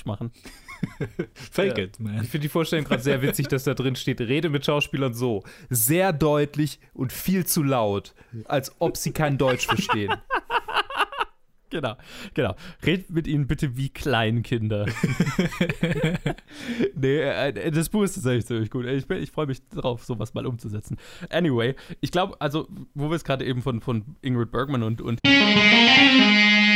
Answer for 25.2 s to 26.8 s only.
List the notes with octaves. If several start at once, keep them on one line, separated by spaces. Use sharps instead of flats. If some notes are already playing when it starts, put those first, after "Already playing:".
C#4
G#3
G#3
A#3
C4
C#4
C4
G#3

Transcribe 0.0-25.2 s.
machen. Fake Ja. it, man. Ich finde die Vorstellung gerade sehr witzig, dass da drin steht, rede mit Schauspielern so, sehr deutlich und viel zu laut, als ob sie kein Deutsch verstehen. Genau, genau. Red mit ihnen bitte wie Kleinkinder. nee, äh, das Buch ist tatsächlich ziemlich gut. Ich, ich freue mich drauf, sowas mal umzusetzen. Anyway, ich glaube, also, wo wir es gerade eben von, von Ingrid Bergman und, und